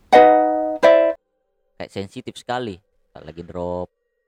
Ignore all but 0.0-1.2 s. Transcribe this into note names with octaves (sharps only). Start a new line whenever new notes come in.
D#4 B4 D#5 F#5
E4 C5 D5 E5